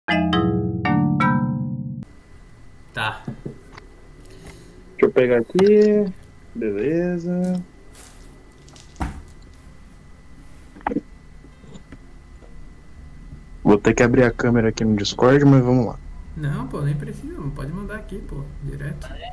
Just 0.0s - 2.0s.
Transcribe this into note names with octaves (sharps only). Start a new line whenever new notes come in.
E2 F3 G#3 D#4 D#5 E5
G#2 B2 F#3 E4 G#4 D#6
D3 F#3 A3 A#3 D4
C3 G3 A#3 B5 E6 G6